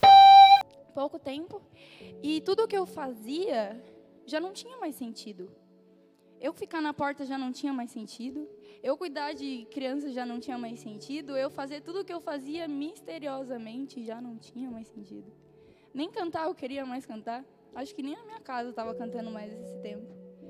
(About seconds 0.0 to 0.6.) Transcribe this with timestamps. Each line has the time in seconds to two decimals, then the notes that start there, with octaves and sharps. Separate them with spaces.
0.04 G5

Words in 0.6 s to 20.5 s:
pouco tempo, e tudo que eu fazia já não tinha mais sentido. Eu ficar na porta já não tinha mais sentido. Eu cuidar de crianças já não tinha mais sentido. Eu fazer tudo o que eu fazia misteriosamente já não tinha mais sentido. Nem cantar eu queria mais cantar. Acho que nem a minha casa estava cantando mais esse tempo.